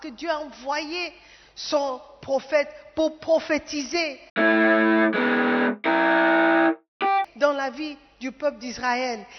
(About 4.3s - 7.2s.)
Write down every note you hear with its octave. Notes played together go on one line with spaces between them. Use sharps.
A3 E4
G#3 B3
E4 A#4
G4